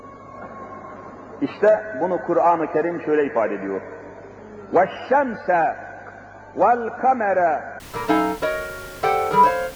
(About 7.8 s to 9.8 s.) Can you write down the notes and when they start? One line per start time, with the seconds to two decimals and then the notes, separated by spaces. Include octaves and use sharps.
7.93 A#2 A#3 A#4
8.08 F#2 D#4 A4 F5 G#5 A#5
8.42 F#4 A#4 C#5 D#5
9.03 G4 A4 C5 D5 F#5 G5
9.31 G3 G#4 A#4
9.43 C5 C#5 F5